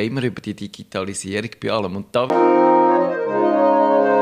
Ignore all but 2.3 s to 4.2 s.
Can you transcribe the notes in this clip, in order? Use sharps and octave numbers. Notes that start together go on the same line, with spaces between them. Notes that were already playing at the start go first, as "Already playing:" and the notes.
Already playing: F3 C4 D#4 A#4
C#5
D#5
C5
A#4
C#3 G#3 D#4 C5
F4
D#5
C#5
D#5
C#5
D#5
C#5
C5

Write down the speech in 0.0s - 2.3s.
immer über die Digitalisierung bei allem. Und da